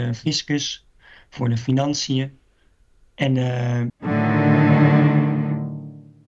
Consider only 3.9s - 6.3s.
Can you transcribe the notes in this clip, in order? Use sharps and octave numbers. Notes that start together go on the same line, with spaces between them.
A2 D3 D#3 F#3